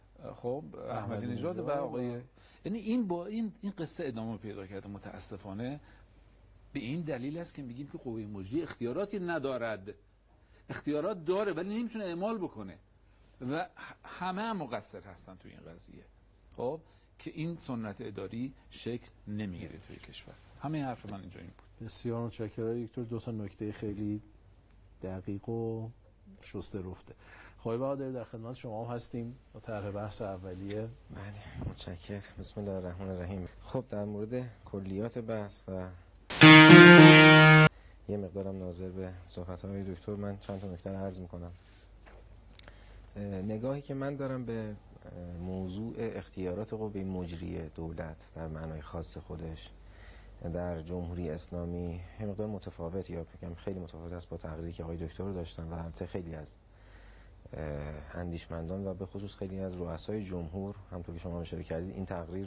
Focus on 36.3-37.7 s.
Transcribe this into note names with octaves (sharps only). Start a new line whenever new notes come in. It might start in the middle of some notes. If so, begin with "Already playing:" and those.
D#3
F3
D#3